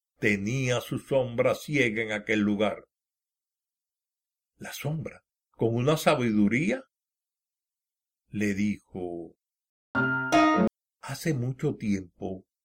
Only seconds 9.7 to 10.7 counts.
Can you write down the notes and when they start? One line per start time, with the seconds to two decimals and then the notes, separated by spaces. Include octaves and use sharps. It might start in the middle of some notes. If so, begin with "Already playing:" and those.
9.95 C3 F6
10.32 D#4 F5
10.54 F3 F#3 A3